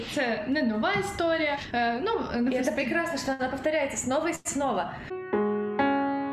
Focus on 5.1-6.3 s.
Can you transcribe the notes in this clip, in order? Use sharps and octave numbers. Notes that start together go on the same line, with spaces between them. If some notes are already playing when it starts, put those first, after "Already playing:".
Already playing: F#4
G#3
C#4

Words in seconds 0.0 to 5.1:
Це не нова історія. Е, ну, и это прекрасно, что она повторяется снова и снова.